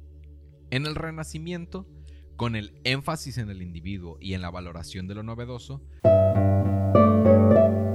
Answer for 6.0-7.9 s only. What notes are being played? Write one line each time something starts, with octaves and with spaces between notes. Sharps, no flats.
G2 E5
G2
G2
A3 D5
G2 C#5
D5
G2 E5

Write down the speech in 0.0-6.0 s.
En el Renacimiento, con el énfasis en el individuo y en la valoración de lo novedoso,